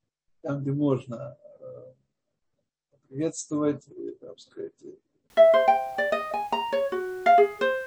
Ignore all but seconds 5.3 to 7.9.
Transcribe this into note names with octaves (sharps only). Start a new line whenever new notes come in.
E5
C5
G5
D5
D#5
G#5
A#5
C#5
F#4
F5
G#4
C5